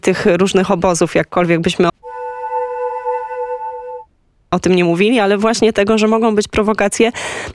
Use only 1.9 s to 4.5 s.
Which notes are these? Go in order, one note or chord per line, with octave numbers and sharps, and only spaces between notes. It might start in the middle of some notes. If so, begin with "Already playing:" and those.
B4 A5